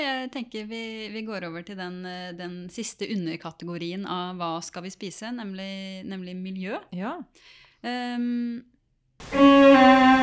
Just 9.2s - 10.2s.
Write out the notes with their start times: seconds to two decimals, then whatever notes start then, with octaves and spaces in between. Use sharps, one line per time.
9.34 C#4
9.74 C4